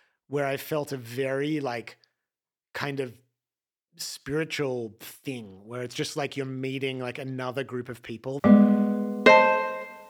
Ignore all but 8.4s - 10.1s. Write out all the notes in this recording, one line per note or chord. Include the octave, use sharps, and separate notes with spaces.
G3 G#3 B3
C5 D#5 A5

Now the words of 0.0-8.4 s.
where I felt a very, like, kind of spiritual thing where it's just like you're meeting like another group of people